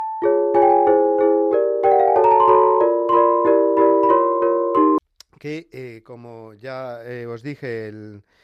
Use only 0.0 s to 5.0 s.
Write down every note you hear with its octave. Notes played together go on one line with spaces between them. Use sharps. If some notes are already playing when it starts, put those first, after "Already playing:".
Already playing: A5
F4 G#4 C#5
F4 G#4 C#5 G#5
G5
G#5
E4 G#4 C5
E4 G#4 C5
G4 A#4 D5
G4 A#4 D5 G5
F#5
F5
G#5
F#4 A4 C#5 A5
A#5
A5
C6
F#4 A4 C#5 B5
F4 A#4 D5
C6
F4 A#4 D5 B5
E4 G4 A#4 D5
E4 G4 A#4 D5 B5
B5
F4 A#4 C#5 C6
F4 A#4 C#5
D#4 G4 A#4 C6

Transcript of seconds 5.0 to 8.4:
que, eh, como ya eh, os dije el,